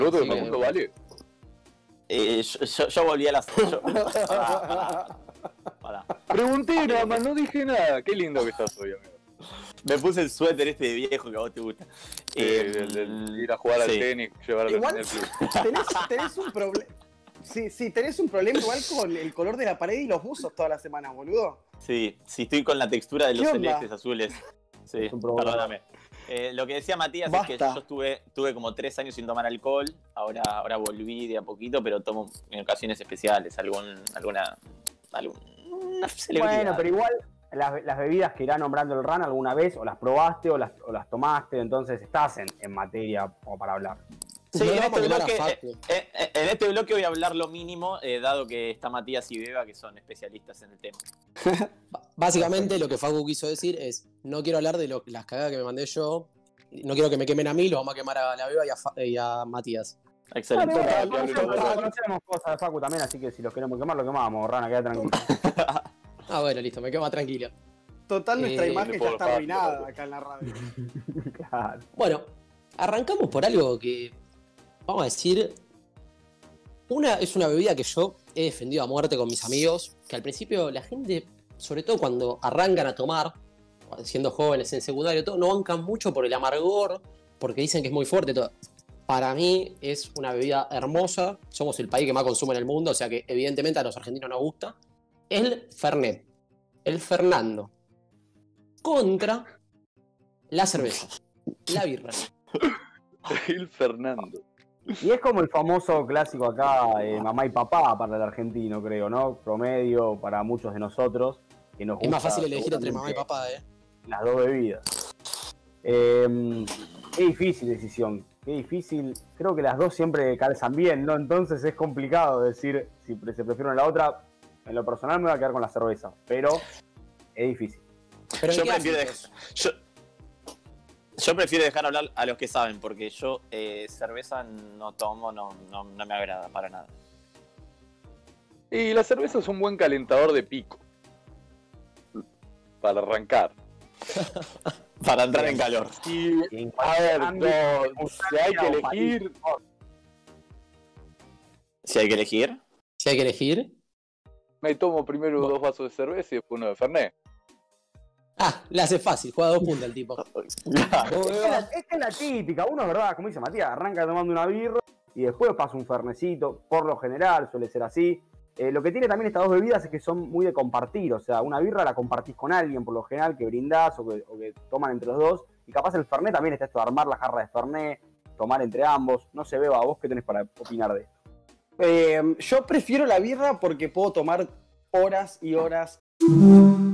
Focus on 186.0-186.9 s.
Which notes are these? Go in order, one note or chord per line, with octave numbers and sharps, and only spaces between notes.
E4
D#3
G3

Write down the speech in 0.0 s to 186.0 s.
voto de Sí, bien. vale? Eh, yo, yo- yo volví a las. yo- Pará, pará, pará. Pregunté nada más, no dije nada. Qué lindo que estás hoy, amigo. Me puse el suéter este de viejo que a vos te gusta. Eh, Eh, el- el ir a jugar al tenis, llevar a la Igual tenés, tenés un problema. Sí, sí, tenés un problema igual con el color de la pared y los buzos toda la semana, boludo. Sí, sí, estoy con la textura de ¿Qué los celestes azules. Sí, Es un problema. perdóname. Eh, lo que decía Matías es que yo estuve, tuve como tres años sin tomar alcohol. Ahora, ahora volví de a poquito, pero tomo en ocasiones especiales. Algún, alguna. alguna celebridad. Bueno, pero igual las, las bebidas que irá nombrando el RAN alguna vez, o las probaste o las, o las tomaste, entonces estás en, en materia como para hablar. Sí, No en este, bloque, eh, eh, en este bloque voy a hablar lo mínimo, eh, dado que está Matías y Beba, que son especialistas en el tema. Básicamente lo que Facu quiso decir es, no quiero hablar de lo- las cagadas que me mandé yo, no quiero que me quemen a mí, lo vamos a quemar a la Beba y a, Fa- y a Matías. Excelente. Bueno, total, conocemos, cosas de Facu también, así que si los queremos quemar, lo quemamos, Rana, queda tranquilo. Ah, bueno, listo, me quedo más tranquilo. Total, nuestra Eh, imagen ya está arruinada acá en la radio. claro. Bueno, arrancamos por algo que, vamos a decir, una es una bebida que yo he defendido a muerte con mis amigos, que al principio la gente, sobre todo cuando arrancan a tomar, siendo jóvenes en secundario, todo, no bancan mucho por el amargor, porque dicen que es muy fuerte, todo. Para mí es una bebida hermosa, somos el país que más consume en el mundo, o sea que evidentemente a los argentinos nos gusta. El Fernet, el Fernando, contra la cerveza, la birra. El Fernando. Y es como el famoso clásico acá, eh, mamá y papá para el argentino, creo, ¿no? Promedio para muchos de nosotros. Que nos Es más fácil elegir entre mamá y papá, ¿eh? Las dos bebidas. Eh, qué difícil decisión, qué difícil. Creo que las dos siempre calzan bien, ¿no? Entonces es complicado decir si se prefiere una a la otra. En lo personal me voy a quedar con la cerveza, pero es difícil. Pero ¿en Yo prefiero, yo, yo prefiero dejar hablar a los que saben, porque yo eh, cerveza no tomo, no, no, no me agrada para nada. Y la cerveza es un buen calentador de pico. Para arrancar. Para entrar en calor. Y, a ver, no, si hay que elegir, Si hay que elegir. Si hay que elegir. me tomo primero dos vasos de cerveza y después uno de Fernet. Ah, le hace fácil, juega dos puntas el tipo. Esta es, la, esta es la típica, uno, ¿verdad? Como dice Matías, arranca tomando una birra y después pasa un fernecito. Por lo general suele ser así. Eh, lo que tiene también estas dos bebidas es que son muy de compartir. O sea, una birra la compartís con alguien, por lo general, que brindás o que, o que toman entre los dos. Y capaz el fernet también está esto de armar la jarra de fernet, tomar entre ambos. No se beba, vos qué tenés para opinar de esto. Eh, yo prefiero la birra porque puedo tomar horas y horas